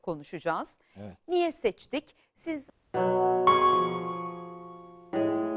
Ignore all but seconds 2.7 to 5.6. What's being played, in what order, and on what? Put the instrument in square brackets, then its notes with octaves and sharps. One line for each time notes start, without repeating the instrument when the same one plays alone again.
[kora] B2 F#3
[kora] G#4 [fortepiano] C#6
[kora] F3
A2 G#3